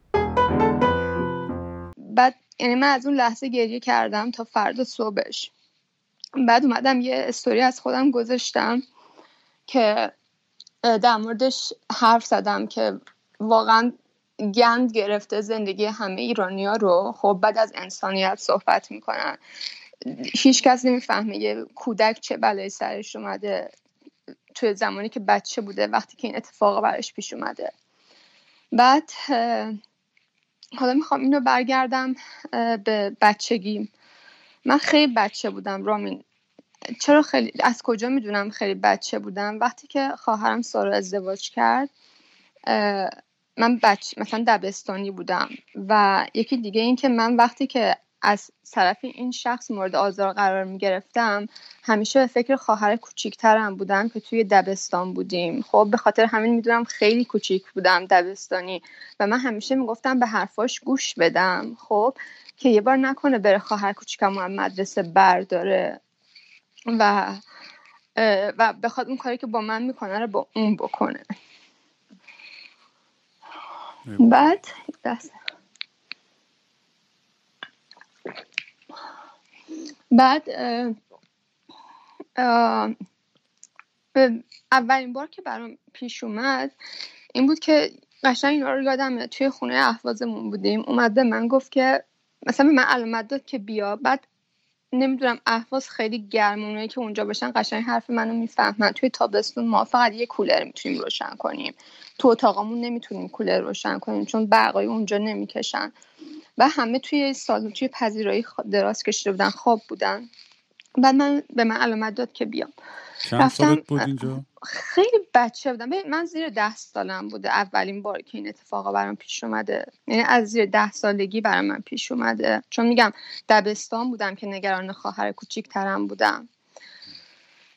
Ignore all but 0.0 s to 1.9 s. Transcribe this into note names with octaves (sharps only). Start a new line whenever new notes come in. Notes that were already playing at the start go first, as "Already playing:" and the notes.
E1 G#4 G#5
B4 B5
E2 D3 G#3 B3
A4 A5
F2 B4 B5
C3 F3
F2